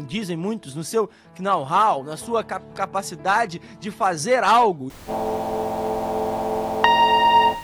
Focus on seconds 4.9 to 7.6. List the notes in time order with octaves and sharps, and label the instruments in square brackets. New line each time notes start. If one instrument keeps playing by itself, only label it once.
[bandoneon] F2 A2
[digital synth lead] A#5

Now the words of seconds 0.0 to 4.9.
dizem muitos, no seu know-how, na sua capacidade de fazer algo.